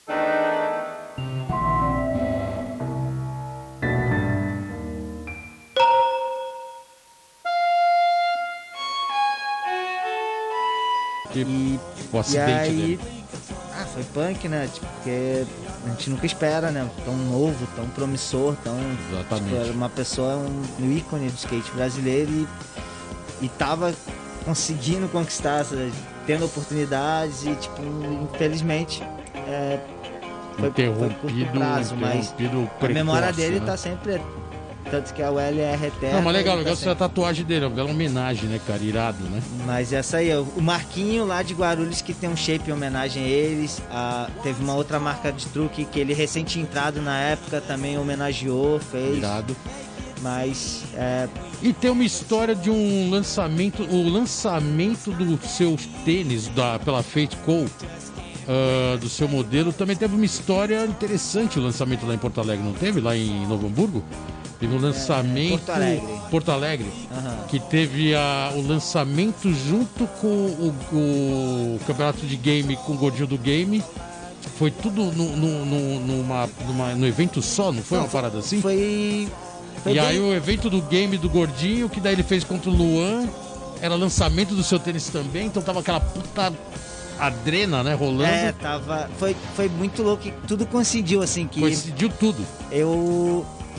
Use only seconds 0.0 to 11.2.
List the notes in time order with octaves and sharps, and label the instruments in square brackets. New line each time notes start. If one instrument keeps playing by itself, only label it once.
[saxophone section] E2 D#3 A3 D4 D#4 A4
[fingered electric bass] C3 [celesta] F7
[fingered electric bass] A#1 [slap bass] D#3 [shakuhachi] E5 [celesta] F#5 C6
[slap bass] C4 [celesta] D5
[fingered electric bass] D#1 G#2 B3
[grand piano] C2
E1 A#1 B2 A3 A6 B6
G2 A6
D#2
D7
[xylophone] C5 A#5
[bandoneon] F5
[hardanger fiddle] C#6
G#5
F#4
A4
B5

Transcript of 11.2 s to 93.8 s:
que e o e acidente aí, dele. ah, foi punk, né? Tipo, porque a gente nunca espera, né? Tão novo, tão promissor, tão. Exatamente. Tipo, era uma pessoa, um, um ícone do skate brasileiro e, e tava conseguindo conquistar, sabe? tendo oportunidades e, tipo, infelizmente. É, foi, foi curto Interrompido, prazo, mas interrompido a memória precoce, dele né? tá sempre. Tanto que a ULR eterna. Não, mas legal, legal tá essa tatuagem dele, é uma bela homenagem, né, cara? Irado, né? Mas essa aí, o Marquinho lá de Guarulhos que tem um shape em homenagem a eles. Ah, teve uma outra marca de truque que ele tinha entrado na época, também homenageou, fez. Irado. Mas é, E tem uma história de um lançamento, o lançamento do seu tênis da, pela Fate Co. ah, do seu modelo, também teve uma história interessante o lançamento lá em Porto Alegre, não teve? Lá em Novo Hamburgo? Teve um lançamento. Porto Alegre. Porto Alegre, Aham. que teve a, o lançamento junto com o, o campeonato de game com o Gordinho do Game. Foi tudo no, no, no, numa, numa- no evento só, não foi uma parada assim? foi. Foi E bem- aí o evento do game do Gordinho, que daí ele fez contra o Luan, era lançamento do seu tênis também, então tava aquela puta adrena, né, rolando. É, tava. Foi, foi muito louco tudo coincidiu, assim, que Coincidiu tudo. eu